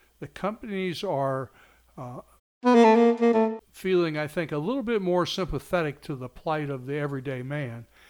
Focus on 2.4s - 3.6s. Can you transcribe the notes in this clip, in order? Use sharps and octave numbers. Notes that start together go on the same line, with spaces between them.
B3
A#3
A3
A#3
A#3
A3